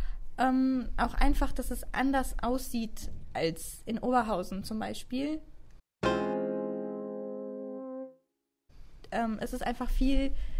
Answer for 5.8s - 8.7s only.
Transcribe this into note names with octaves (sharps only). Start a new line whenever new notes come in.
B1 E3 G#3 C4 C#4 F4 C5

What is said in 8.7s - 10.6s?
Ähm, es ist einfach viel